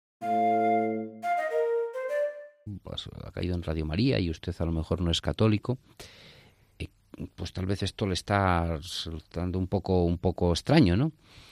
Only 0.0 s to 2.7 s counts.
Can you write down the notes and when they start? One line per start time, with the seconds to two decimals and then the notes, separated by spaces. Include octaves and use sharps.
0.22 A2 F5
1.23 F5
1.37 D#5
1.50 A#4
1.94 C5
2.09 D5